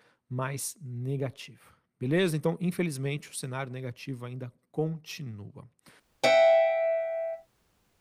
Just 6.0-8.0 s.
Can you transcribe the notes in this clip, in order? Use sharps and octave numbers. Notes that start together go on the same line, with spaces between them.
E5 F#5 G5